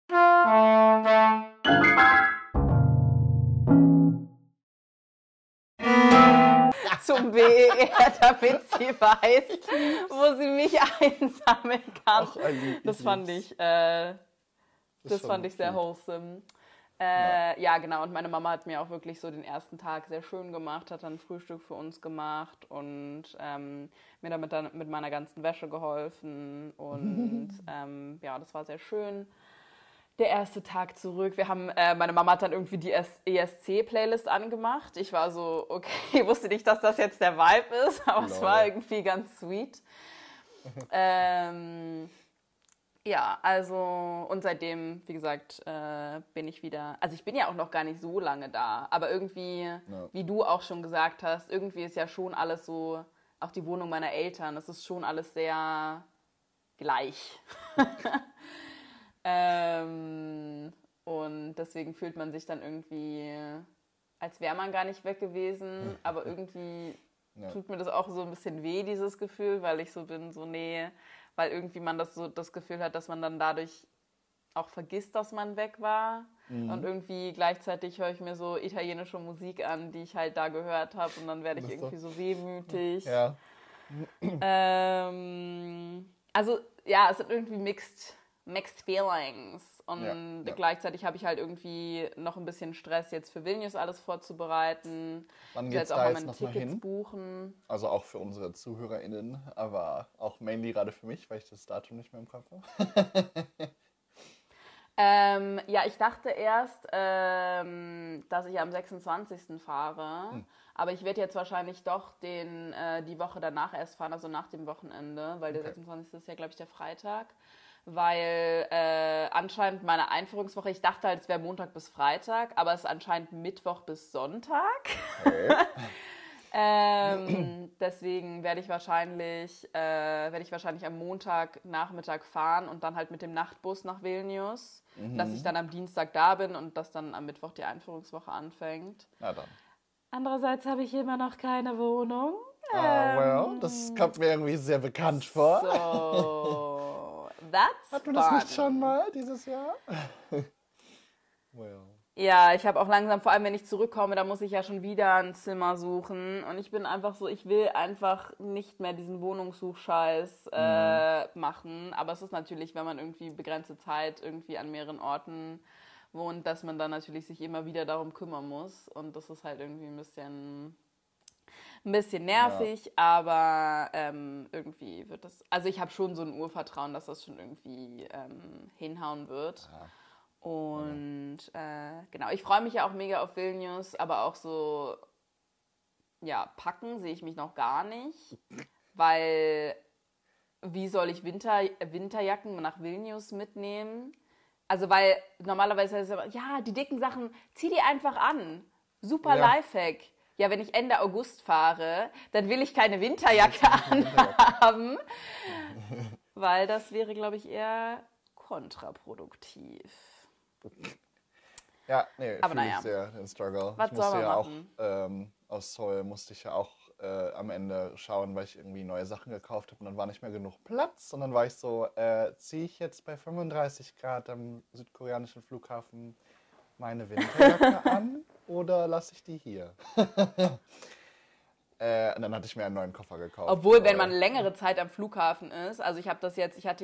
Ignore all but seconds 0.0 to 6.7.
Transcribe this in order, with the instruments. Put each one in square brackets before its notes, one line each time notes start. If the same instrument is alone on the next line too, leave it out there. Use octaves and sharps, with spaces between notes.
[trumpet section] F4
A3
A3
[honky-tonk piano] G1 F5 F#6 G#6 F#7
D#6 F#6 G#6 C7 C#7
G5 C6 E6 F6 G6 G#6
B6
[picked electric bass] G1 C#2 C#3
F2 A#2 C#3 F3
B2 E3 C#4
[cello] A#3 B3
[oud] E3 C4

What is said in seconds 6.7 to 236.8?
zum BER, damit sie weiß, wo sie mich einsammeln kann. Ach, das fand ich, äh, das fand ich sehr cute. wholesome. Äh, ja. genau. Und meine Mama hat mir auch wirklich so den ersten Tag sehr schön gemacht, hat dann Frühstück für uns gemacht und ähm, mir damit dann mit meiner ganzen Wäsche geholfen. Und ähm, ja, das war sehr schön. Der erste Tag zurück. Wir haben, äh, meine Mama hat dann irgendwie die ESC-Playlist angemacht. Ich war so, okay, ich wusste nicht, dass das jetzt der Vibe ist, aber es Lol. war irgendwie ganz sweet. ähm, ja, also und seitdem, wie gesagt, äh, bin ich wieder. Also ich bin ja auch noch gar nicht so lange da, aber irgendwie, wie du auch schon gesagt hast, irgendwie ist ja schon alles so, auch die Wohnung meiner Eltern, es ist schon alles sehr gleich. ähm, und deswegen fühlt man sich dann irgendwie, als wäre man gar nicht weg gewesen, aber irgendwie Ja. tut mir das auch so ein bisschen weh, dieses Gefühl, weil ich so bin, so nee, weil irgendwie man das so das Gefühl hat, dass man dann dadurch auch vergisst, dass man weg war. Mhm. Und irgendwie gleichzeitig höre ich mir so italienische Musik an, die ich halt da gehört habe und dann werde ich irgendwie so wehmütig. Ja, Ähm, also ja, es sind irgendwie mixed, mixed feelings. Und Ja, ja. gleichzeitig habe ich halt irgendwie noch ein bisschen Stress, jetzt für Vilnius alles vorzubereiten. Wann geht's jetzt auch da mal jetzt meine noch mal Tickets hin? buchen. also auch für unsere ZuhörerInnen, aber auch mainly gerade für mich, weil ich das Datum nicht mehr im Kopf habe. Ähm, ja, ich dachte erst, ähm, dass ich am 26. fahre, Hm. aber ich werde jetzt wahrscheinlich doch den, äh, die Woche danach erst fahren, also nach dem Wochenende, weil der Okay. 26. ist ja, glaube ich, der Freitag. Weil äh, anscheinend meine Einführungswoche, ich dachte halt, es wäre Montag bis Freitag, aber es ist anscheinend Mittwoch bis Sonntag. Okay. Ähm, deswegen werde ich wahrscheinlich äh, werde ich wahrscheinlich am Montagnachmittag fahren und dann halt mit dem Nachtbus nach Vilnius, dass ich dann am Dienstag da bin und dass dann am Mittwoch die Einführungswoche anfängt. Na dann. Andererseits habe ich immer noch keine Wohnung. Ah, well, das kommt mir irgendwie sehr bekannt vor. So, that's Hatten wir das nicht schon mal dieses Jahr? well. Ja, ich habe auch langsam, vor allem wenn ich zurückkomme, da muss ich ja schon wieder ein Zimmer suchen. Und ich bin einfach so, ich will einfach nicht mehr diesen Wohnungssuchscheiß äh, machen. Aber es ist natürlich, wenn man irgendwie begrenzte Zeit irgendwie an mehreren Orten wohnt, dass man dann natürlich sich immer wieder darum kümmern muss. Und das ist halt irgendwie ein bisschen, ein bisschen nervig, aber ähm, irgendwie wird das. Also ich habe schon so ein Urvertrauen, dass das schon irgendwie ähm, hinhauen wird. Und äh, genau, ich freue mich ja auch mega auf Vilnius, aber auch so, ja, packen sehe ich mich noch gar nicht, weil wie soll ich Winter, Winterjacken nach Vilnius mitnehmen? Also, weil normalerweise heißt es immer, ja, die dicken Sachen, zieh die einfach an. Super Ja. Lifehack. Ja, wenn ich Ende August fahre, dann will ich keine Winterjacke anhaben, weil das wäre, glaube ich, eher kontraproduktiv. Ja, nee, Aber naja. ich sehr den Struggle. Was ich soll musste ja auch machen? ähm, aus Seoul musste ich ja auch äh, am Ende schauen, weil ich irgendwie neue Sachen gekauft habe und dann war nicht mehr genug Platz und dann war ich so, äh, ziehe ich jetzt bei 35 Grad am südkoreanischen Flughafen meine Winterjacke an oder lasse ich die hier? äh, und dann hatte ich mir einen neuen Koffer gekauft. Obwohl, wenn man längere Zeit am Flughafen ist, also ich habe das jetzt, ich hatte